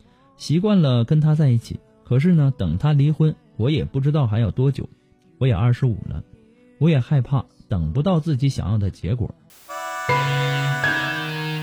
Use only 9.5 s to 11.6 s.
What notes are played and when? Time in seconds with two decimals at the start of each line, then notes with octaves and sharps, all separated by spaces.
9.70 E4 D5 F#5
10.09 C#3 B4 C7
10.84 D#3 G6 G#6